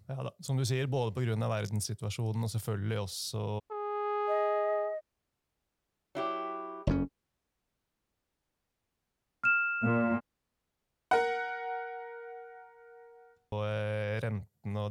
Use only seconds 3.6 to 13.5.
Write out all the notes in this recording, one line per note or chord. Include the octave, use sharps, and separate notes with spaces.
G#4
D#5
F#3 E4 G4
F#1 F2 C#4
F6 E7
A#2
A#4 F#5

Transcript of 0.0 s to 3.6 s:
Ja da, Som du sier, både pga. verdenssituasjonen og selvfølgelig også